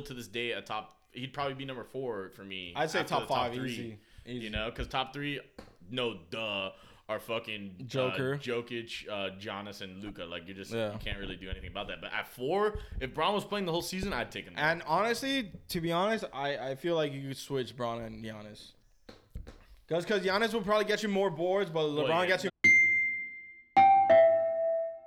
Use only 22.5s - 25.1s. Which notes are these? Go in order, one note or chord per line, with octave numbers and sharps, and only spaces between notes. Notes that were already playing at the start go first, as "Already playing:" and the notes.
C7
G5
E5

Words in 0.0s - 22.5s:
to this day a top. He'd probably be number four for me. I'd say after top the five, three, easy, easy. You know, because top three, no, duh, are fucking Joker. uh, Jokic, uh, Giannis, and Luka. Like you just Yeah. you can't really do anything about that. But at four, if Bron was playing the whole season, I'd take him. And honestly, to be honest, I, I feel like you could switch Bron and Giannis. Because because Giannis will probably get you more boards, but LeBron Well, yeah, gets you